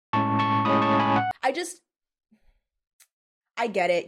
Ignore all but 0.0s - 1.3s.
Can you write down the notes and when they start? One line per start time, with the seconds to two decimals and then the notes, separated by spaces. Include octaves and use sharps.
0.13 A2 G#3 C#4 A5 C#6
0.39 A5 C#6
0.65 A2 G#3 C#4 B5 D#6
0.82 A5 C#6
0.99 G#5 B5
1.16 F#5